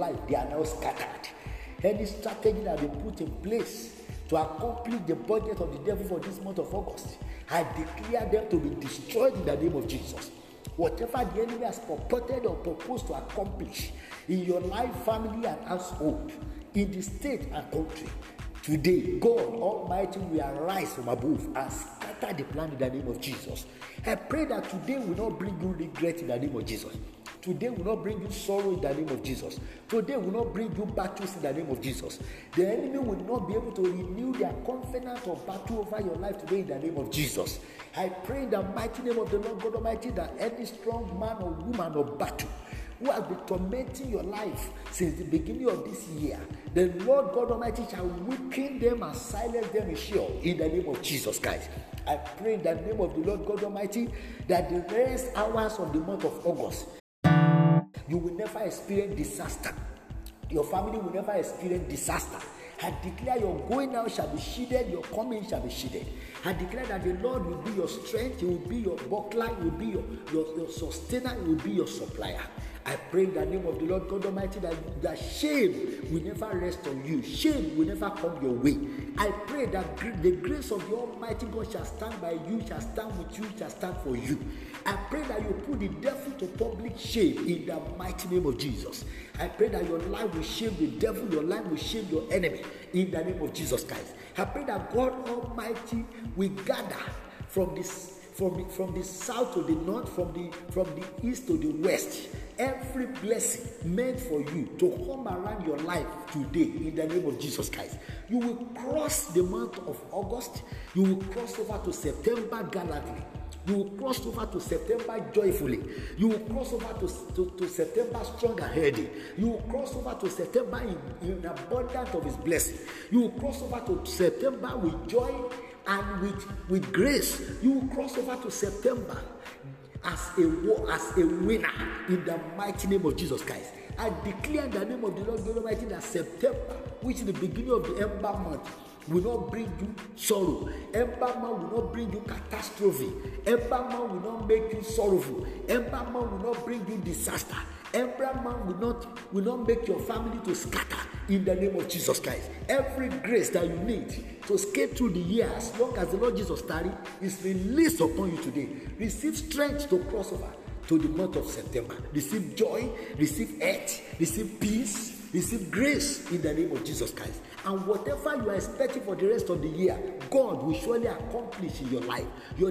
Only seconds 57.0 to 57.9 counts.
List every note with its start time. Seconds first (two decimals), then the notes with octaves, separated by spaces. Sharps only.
57.24 D3 E3